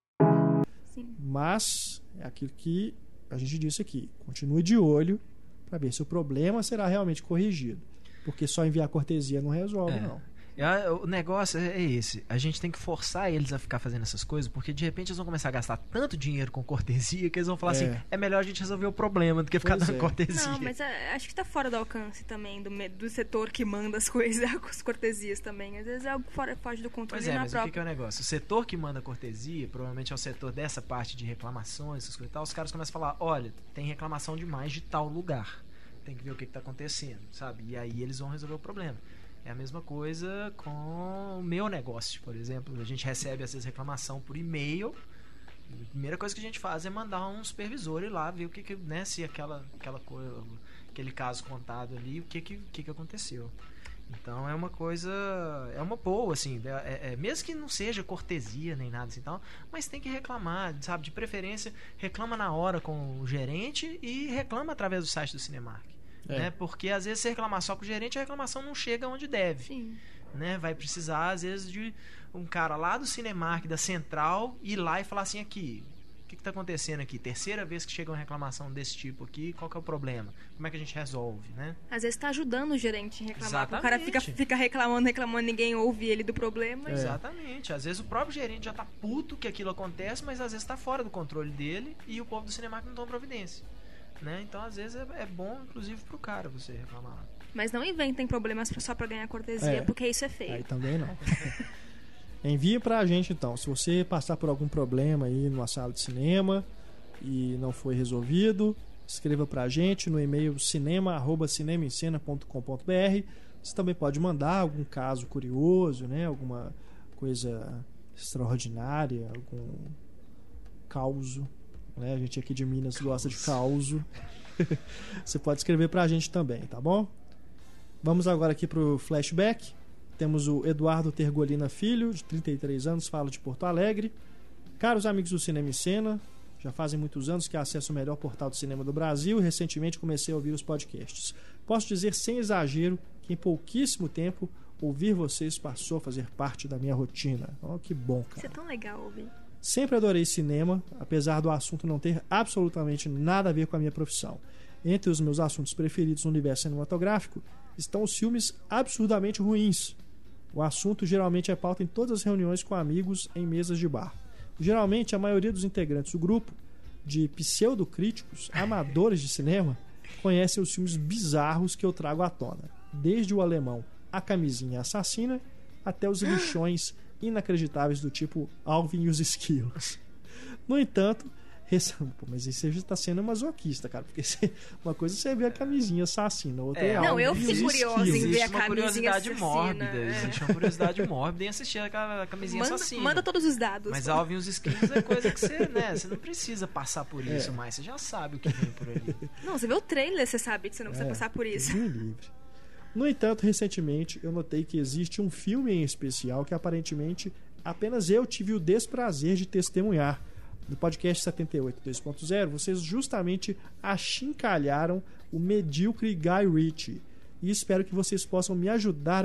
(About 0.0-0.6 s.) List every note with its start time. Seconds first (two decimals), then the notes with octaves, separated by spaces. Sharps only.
0.20 C#3 E3 G#3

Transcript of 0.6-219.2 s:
Sim. Mas é aquilo que a gente disse aqui. Continue de olho para ver se o problema será realmente corrigido. Porque só enviar cortesia não resolve, É. não. Ah, O negócio é esse. A gente tem que forçar eles a ficar fazendo essas coisas, porque de repente eles vão começar a gastar tanto dinheiro com cortesia que eles vão falar É. assim: é melhor a gente resolver o problema do que ficar Pois dando é. cortesia. Não, mas é, acho que tá fora do alcance também do, do setor que manda as coisas, as cortesias também. Às vezes é algo fora, foge do controle Pois é, na mas o que, própria. que é o negócio? O setor que manda cortesia, provavelmente é o setor dessa parte de reclamações, essas coisas e tal, os caras começam a falar, olha, tem reclamação demais de tal lugar. Tem que ver o que, que tá acontecendo, sabe? E aí eles vão resolver o problema. É a mesma coisa com o meu negócio, por exemplo. A gente recebe às vezes reclamação por e-mail. A primeira coisa que a gente faz é mandar um supervisor ir lá ver o que, que né, se aquela, aquela coisa, aquele caso contado ali, o que, que, que, que aconteceu. Então é uma coisa. É uma boa, assim. É, é- é- mesmo que não seja cortesia nem nada assim tal, mas tem que reclamar, sabe? De preferência, reclama na hora com o gerente e reclama através do site do Cinemark. É. Né? Porque às vezes você reclamar só com o gerente, a reclamação não chega onde deve. Sim. Né? Vai precisar, às vezes, de um cara lá do Cinemark, da Central, ir lá e falar assim: aqui, o que, que tá acontecendo aqui? Terceira vez que chega uma reclamação desse tipo aqui, qual que é o problema? Como é que a gente resolve, né? Às vezes tá ajudando o gerente a reclamar. O cara fica, fica reclamando, reclamando, ninguém ouve ele do problema. É. Exatamente. Às vezes o próprio gerente já tá puto que aquilo acontece, mas às vezes tá fora do controle dele e o povo do Cinemark não toma providência. Né? Então, às vezes, é, é bom, inclusive, pro cara você reclamar. Mas não inventem problemas só pra ganhar cortesia, É. porque isso é feio. Aí também não. Envie pra gente então. Se você passar por algum problema aí numa sala de cinema e não foi resolvido, escreva pra gente no e-mail cinema@cinemaencena.com.br. Você também pode mandar algum caso curioso, né? Alguma coisa extraordinária, algum causo, né? A gente aqui de Minas gosta de causo. você pode escrever pra gente também, tá bom? Vamos agora aqui pro flashback. Temos o Eduardo Tergolina Filho, de 33 anos, fala de Porto Alegre. Caros amigos do Cinema em Cena, já fazem muitos anos que acesso o melhor portal de cinema do Brasil e recentemente comecei a ouvir os podcasts. Posso dizer sem exagero que em pouquíssimo tempo ouvir vocês passou a fazer parte da minha rotina. Oh, que bom, Isso cara. é tão legal ouvir. Sempre adorei cinema, apesar do assunto não ter absolutamente nada a ver com a minha profissão. Entre os meus assuntos preferidos no universo cinematográfico estão os filmes absurdamente ruins. O assunto geralmente é pauta em todas as reuniões com amigos em mesas de bar. Geralmente, a maioria dos integrantes do grupo, de pseudocríticos, amadores de cinema, conhecem os filmes bizarros que eu trago à tona. Desde o alemão A Camisinha Assassina até os lixões inacreditáveis do tipo Alvin e os Esquilos. No entanto, esse... Pô, mas você já está sendo masoquista, cara, porque você- uma coisa é você ver a camisinha assassina, outra é, É, Não, eu fiquei os curiosa em Esquilos. ver a camisinha curiosidade assassina, mórbida. é. Existe uma curiosidade mórbida em assistir aquela camisinha Manda, assassina. manda todos os dados. Mas pô. Alvin e os skins é coisa que você, né? Você não precisa passar por É. isso mais. Você já sabe o que vem por ali. Não, você vê o trailer, você sabe que você não precisa É, passar por isso. Livre. No entanto, recentemente eu notei que existe um filme em especial que aparentemente apenas eu tive o desprazer de testemunhar. No podcast 78 2.0, vocês justamente achincalharam o medíocre Guy Ritchie. E espero que vocês possam me ajudar